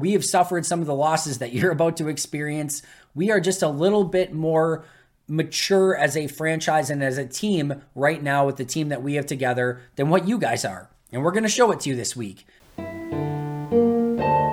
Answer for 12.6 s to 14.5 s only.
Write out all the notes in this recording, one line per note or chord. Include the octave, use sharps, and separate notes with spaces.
E4
D3
A#3
D2 C5 D#5 A5